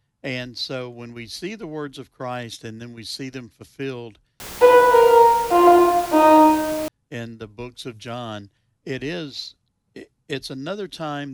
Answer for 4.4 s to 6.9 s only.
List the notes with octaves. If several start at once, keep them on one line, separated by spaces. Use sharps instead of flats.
B4
A#4
F4
D#4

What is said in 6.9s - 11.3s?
in the books of John, it is it's another time